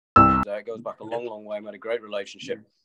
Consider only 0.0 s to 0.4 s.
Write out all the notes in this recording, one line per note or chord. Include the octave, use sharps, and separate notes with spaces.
C2 E6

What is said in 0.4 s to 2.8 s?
there. It goes back a long, long way. We had a great relationship.